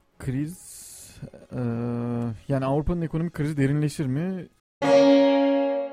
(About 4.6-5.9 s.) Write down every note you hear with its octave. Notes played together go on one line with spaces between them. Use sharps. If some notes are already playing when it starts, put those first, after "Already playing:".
A#3 C#4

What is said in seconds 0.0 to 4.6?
kriz eee, yani Avrupa'nın ekonomik krizi derinleşir mi?